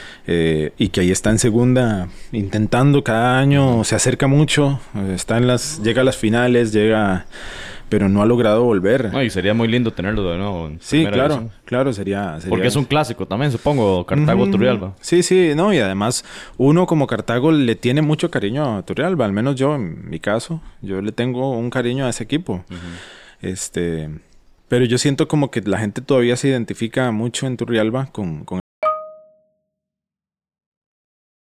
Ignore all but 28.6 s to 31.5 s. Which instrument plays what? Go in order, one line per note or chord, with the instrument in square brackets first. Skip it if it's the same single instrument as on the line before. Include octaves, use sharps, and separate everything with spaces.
[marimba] D#5 D#6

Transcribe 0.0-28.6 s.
eh, y que ahí está en segunda intentando cada año, se acerca mucho, está en las, llega a las finales, llega pero no ha logrado volver. y sería muy lindo tenerlo de nuevo. sí, claro, claro, sería, Porque es un clásico también, supongo, Cartago-Turrialba. Sí, sí, no, y además uno como Cartago le tiene mucho cariño a Turrialba, al menos yo, en mi caso, yo le tengo un cariño a ese equipo. Este... Pero yo siento como que la gente todavía se identifica mucho en Turrialba con, con